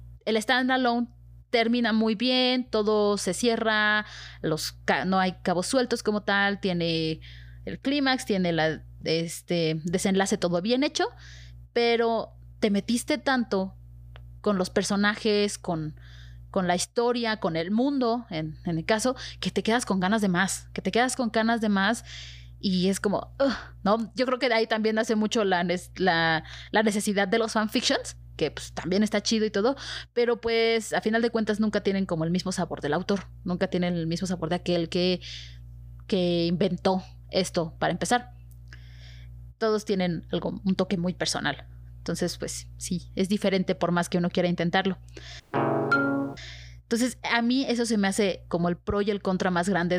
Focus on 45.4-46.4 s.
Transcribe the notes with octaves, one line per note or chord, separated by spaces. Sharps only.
A#2 C#3 A#3 E4 G4 G#4
C#4 F6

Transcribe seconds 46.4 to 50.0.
Entonces, a mí eso se me hace como el pro y el contra más grande